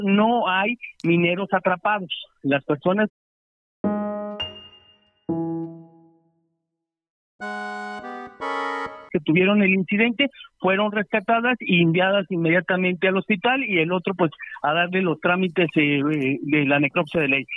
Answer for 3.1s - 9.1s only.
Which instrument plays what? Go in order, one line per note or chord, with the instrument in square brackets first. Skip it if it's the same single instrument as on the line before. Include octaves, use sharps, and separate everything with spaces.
[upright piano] G#3
F7
E3
[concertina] G#3 F#5 F#6
B3 G4
C#4 A4 A#4 D#5 B5 C#6